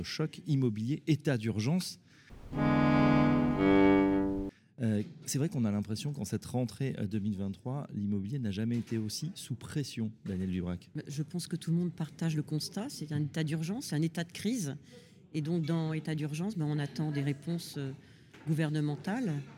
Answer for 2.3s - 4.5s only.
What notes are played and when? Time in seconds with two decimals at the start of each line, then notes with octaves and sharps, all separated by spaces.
2.54 E2 D3 G#3
3.57 G2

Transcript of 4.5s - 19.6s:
Euh, c'est vrai qu'on a l'impression qu'en cette rentrée 2023, euh, l'immobilier n'a jamais été aussi sous pression, Daniel Dubrac. Je pense que tout le monde partage le constat. C'est un état d'urgence, c'est un état de crise. Et donc, dans état d'urgence, ben, on attend des réponses euh, gouvernementales